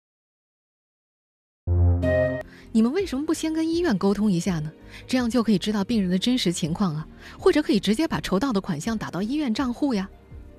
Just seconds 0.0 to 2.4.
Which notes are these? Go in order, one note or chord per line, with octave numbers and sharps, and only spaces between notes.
F2
C3 D#5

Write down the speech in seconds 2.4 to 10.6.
：“你们为什么不先跟医院沟通一下呢？这样就可以知道病人的真实情况啊，或者可以直接把筹到的款项打到医院账户呀？”